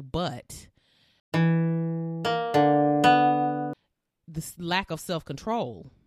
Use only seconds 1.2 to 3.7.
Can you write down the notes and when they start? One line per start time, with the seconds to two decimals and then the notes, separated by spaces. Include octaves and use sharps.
1.34 E3
2.25 A#3
2.54 D3
3.04 B3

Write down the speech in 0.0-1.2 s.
but